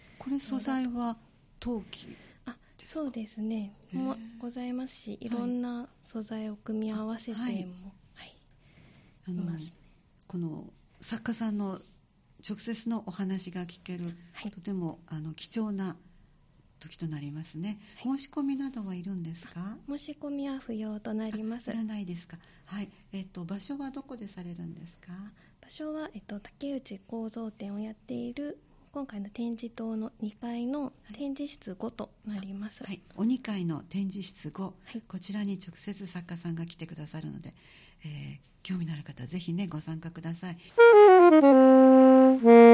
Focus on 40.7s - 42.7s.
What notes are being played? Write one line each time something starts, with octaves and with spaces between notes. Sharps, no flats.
A#4
G#4
F#4
F4
D#4
C#4
C4
A#3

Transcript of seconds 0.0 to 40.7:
これ素材は陶器？あですか？そうですねもございますしいろんな素材を組み合わせても、あはいはいあのこの作家さんの直接のお話が聞ける、はいとてもあの貴重な時となりますね。申し込みなどはいるんですか？申し込みは不要となりますいらないですか？はい。えっ、と場所はどこでされるんですか？場所は、えっと、竹内構造展をやっている 今回の展示棟の2階の展示室5となります、はい。お2階の展示室5、はいこちらに直接作家さんが来てくださるので、えー興味のある方はぜひねご参加ください。